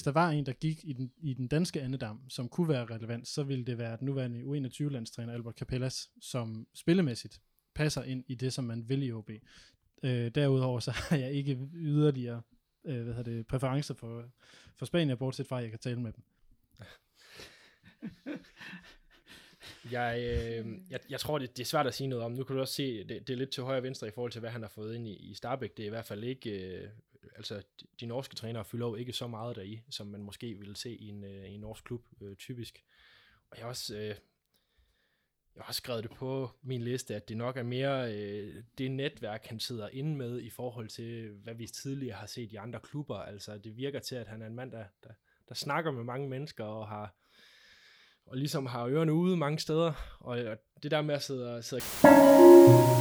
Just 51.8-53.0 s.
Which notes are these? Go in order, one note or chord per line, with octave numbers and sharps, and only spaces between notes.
C#4 D#4 A5
B5
F4
B2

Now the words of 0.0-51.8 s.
der var en, der gik i den, i den danske andedam, som kunne være relevant, så ville det være den nuværende U21-landstræner Albert Capellas, som spillemæssigt passer ind i det, som man vil i OB. Øh, derudover så har jeg ikke yderligere øh, hvad hedder det, præferencer for, for Spanien, bortset fra, at jeg kan tale med dem. Jeg, øh, jeg, jeg tror, det, det er svært at sige noget om. Nu kan du også se, det, det er lidt til højre og venstre i forhold til, hvad han har fået ind i, i Starbæk. Det er i hvert fald ikke... Øh, altså, de, norske trænere fylder jo ikke så meget deri, som man måske ville se i en, øh, i en norsk klub, øh, typisk. Og jeg har også... Øh, jeg har skrevet det på min liste, at det nok er mere øh, det netværk, han sidder inde med i forhold til, hvad vi tidligere har set i andre klubber. Altså, det virker til, at han er en mand, der, der, der snakker med mange mennesker og har og ligesom har ørerne ude mange steder, og det der med at sidde, og- sidde